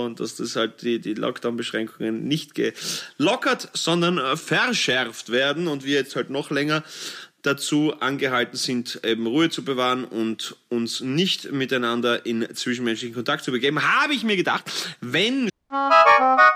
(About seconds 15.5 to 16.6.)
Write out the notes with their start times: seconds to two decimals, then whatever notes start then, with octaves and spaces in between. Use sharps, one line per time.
15.72 C#4
15.90 E5 G#5 B5 D#6 F6
16.06 A#4 D5 G#5 C#6
16.19 C4
16.38 D#5 F#5 C#6 D#6